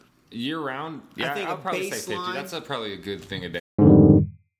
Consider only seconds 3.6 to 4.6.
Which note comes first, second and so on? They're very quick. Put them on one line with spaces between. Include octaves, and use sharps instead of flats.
G#2 D3 F2 D#3 G3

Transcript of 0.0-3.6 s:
Year round, yeah, I think will a probably say fifty. That's a, probably a good thing a day.